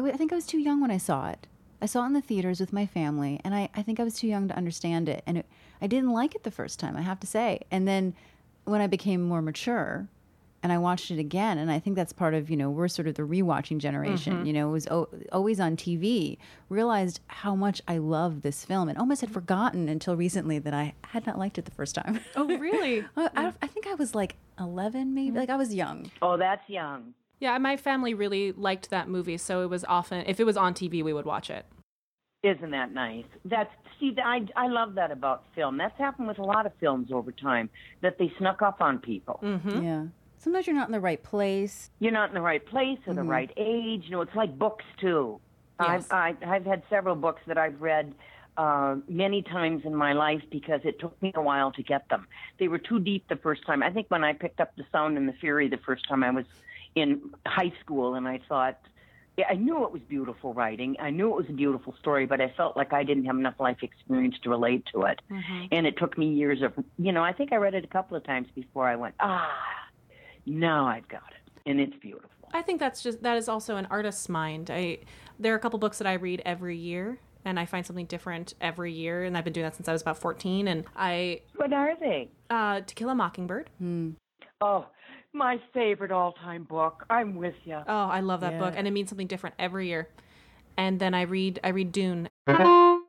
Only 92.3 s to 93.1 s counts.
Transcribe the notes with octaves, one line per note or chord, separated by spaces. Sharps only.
C#3
E4
F#3
F4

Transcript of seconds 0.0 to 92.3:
w- I think I was too young when I saw it. I saw it in the theaters with my family, and I, I think I was too young to understand it. And it, I didn't like it the first time, I have to say. And then when I became more mature and I watched it again. And I think that's part of, you know, we're sort of the rewatching generation. You know, it was o- always on TV. Realized how much I love this film and almost had forgotten until recently that I had not liked it the first time. Oh, really? I, I, I think I was like 11, maybe. Mm-hmm. Like I was young. Oh, that's young. yeah, my family really liked that movie, so it was often if it was on TV, we would watch it. Isn't that nice? That's see, I I love that about film. That's happened with a lot of films over time that they snuck up on people. Mm-hmm. Yeah. Sometimes you're not in the right place. You're not in the right place or the mm-hmm. right age. You know, it's like books too. Yes. I've I, I've had several books that I've read uh, many times in my life because it took me a while to get them. They were too deep the first time. I think when I picked up The Sound and the Fury the first time I was in high school, and I thought. Yeah, I knew it was beautiful writing. I knew it was a beautiful story, but I felt like I didn't have enough life experience to relate to it. And it took me years of, you know, I think I read it a couple of times before I went, ah, now I've got it. And it's beautiful. I think that's just that is also an artist's mind. I there are a couple books that I read every year and I find something different every year and I've been doing that since I was about 14 and I What are they? uh To Kill a Mockingbird. Oh, my favorite all-time book. I'm with you. Oh, I love that Yeah. book and it means something different every year. And then I read I read Dune